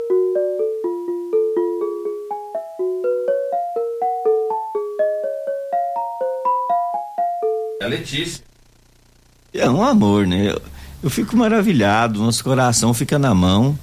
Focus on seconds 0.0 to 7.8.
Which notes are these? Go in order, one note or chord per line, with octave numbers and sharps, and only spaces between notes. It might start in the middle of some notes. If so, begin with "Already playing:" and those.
Already playing: A#4
F#4
D5
A4
F4
F4
A4
F4
G#4
G#4
G#5
E5
F#4
B4
C#5
F5
A#4
F#5
A4
A5
G#4
D#5
C#5
C#5
F5
A#5
C5
B5
F5
G#5
F5
A4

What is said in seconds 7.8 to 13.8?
A Letícia. É um amor, né? Eu fico maravilhado, nosso coração fica na mão.